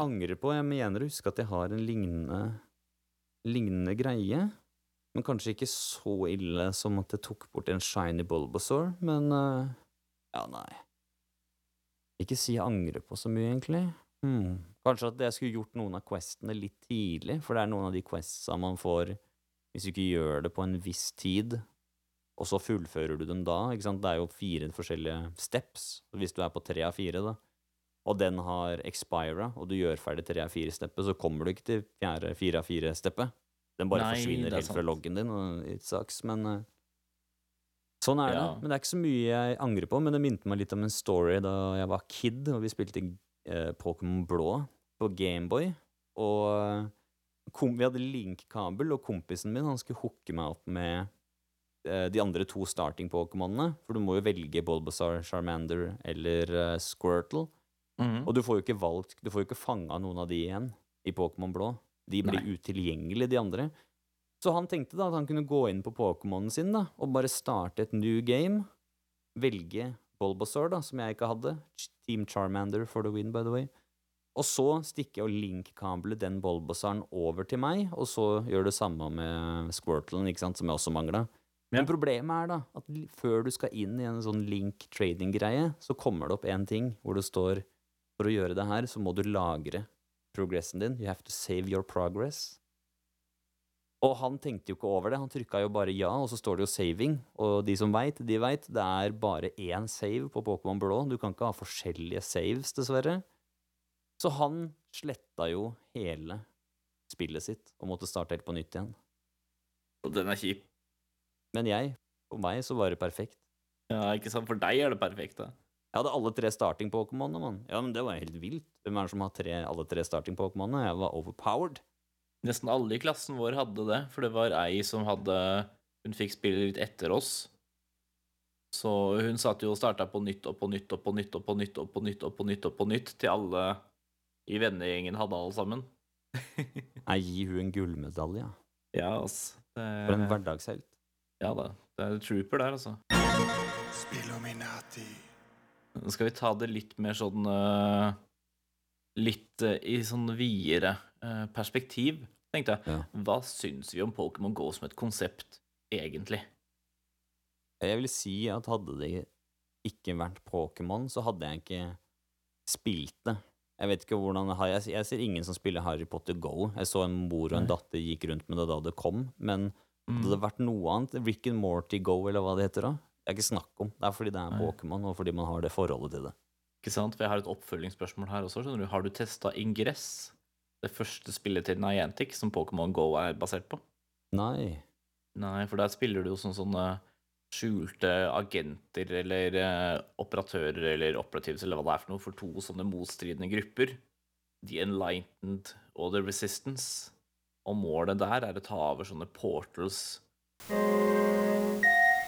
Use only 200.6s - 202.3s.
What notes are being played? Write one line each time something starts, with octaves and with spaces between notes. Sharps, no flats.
B2 F#3 G#3 C5 C6
F5 F#5 A#6